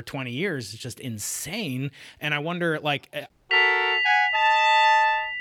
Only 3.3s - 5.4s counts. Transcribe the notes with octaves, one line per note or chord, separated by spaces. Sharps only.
F#4 A4 A#4 B6 F7
F#5 G#5
D#5 A5